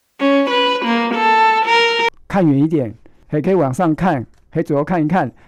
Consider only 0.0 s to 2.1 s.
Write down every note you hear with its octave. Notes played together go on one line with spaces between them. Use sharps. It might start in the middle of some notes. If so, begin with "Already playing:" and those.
C#4
B4
A#3
A4
A#4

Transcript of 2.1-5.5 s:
看远一点，还可以往上看，可以左右看一看，